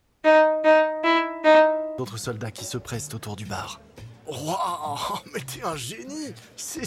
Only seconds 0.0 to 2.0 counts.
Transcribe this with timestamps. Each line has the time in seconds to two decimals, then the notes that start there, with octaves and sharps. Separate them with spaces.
0.25 D#4
0.65 D#4
1.04 E4
1.44 D#4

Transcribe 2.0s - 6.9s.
autres soldats qui se pressent autour du bar. Waouh, mais t'es un génie C'est